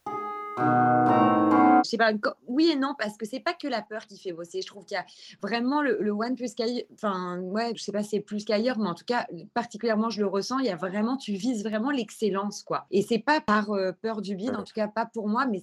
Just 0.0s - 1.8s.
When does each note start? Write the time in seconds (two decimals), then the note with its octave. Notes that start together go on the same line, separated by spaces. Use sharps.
0.06 G#4
0.57 B2 D#3
1.06 A2 D#3 C4 A#5
1.51 B3 C#4 C5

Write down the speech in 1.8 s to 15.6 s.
Je sais pas. Oui et non, parce que c'est pas que la peur qui fait bosser. Je trouve qu'il y a vraiment le, le one plus qu'ailleurs. Enfin, ouais, je sais pas, si c'est plus qu'ailleurs, mais en tout cas, particulièrement, je le ressens. Il y a vraiment, tu vises vraiment l'excellence, quoi. Et c'est pas par euh, peur du vide, en tout cas pas pour moi, mais